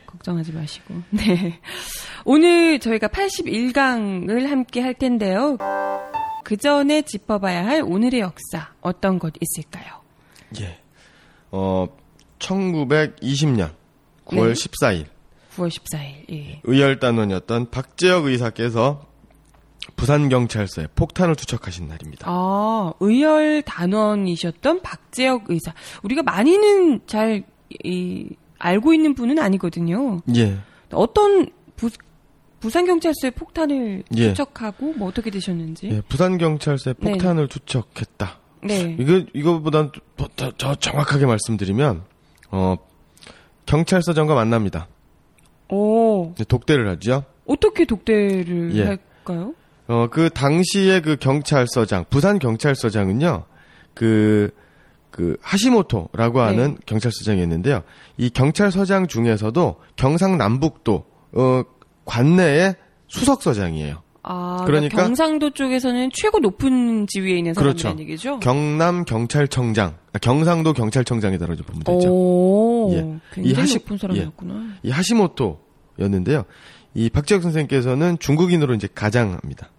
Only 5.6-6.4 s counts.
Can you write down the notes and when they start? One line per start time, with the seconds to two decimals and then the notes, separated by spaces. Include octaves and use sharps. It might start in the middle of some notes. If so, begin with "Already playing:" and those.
Already playing: G3 D4 G4 C5
6.14 A5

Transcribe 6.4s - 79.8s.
그 전에 짚어봐야 할 오늘의 역사 어떤 것 있을까요? 예. 어, 1920년 9월 네. 14일 9월 14일. 예. 의열단원이었던 박재혁 의사께서 부산경찰서에 폭탄을 투척하신 날입니다. 아, 의열 단원이셨던 박재혁 의사. 우리가 많이는 잘 이, 알고 있는 분은 아니거든요. 예. 어떤 부, 부산경찰서에 폭탄을 예. 투척하고 뭐 어떻게 되셨는지. 예, 부산경찰서에 네. 폭탄을 투척했다. 네. 이거, 이거보단 더, 더, 더 정확하게 말씀드리면, 어, 경찰서장과 만납니다. 오, 독대를 하죠. 어떻게 독대를 예. 할까요? 어, 그 당시에 그 경찰서장, 부산 경찰서장은요, 그, 그, 하시모토라고 하는 네. 경찰서장이었는데요. 이 경찰서장 중에서도 경상남북도, 어, 관내의 수석서장이에요. 아, 그러니까- 그러니까 경상도 쪽에서는 최고 높은 지위에 있는 그렇죠. 사람이라는 얘기죠? 경남 경찰청장, 아, 경상도 경찰청장이다라고 보면 되죠. 오, 예. 굉장히 이 하시- 높은 사람이었구나. 이 하시모토였는데요. 이 박재혁 선생님께서는 중국인으로 이제 가장합니다.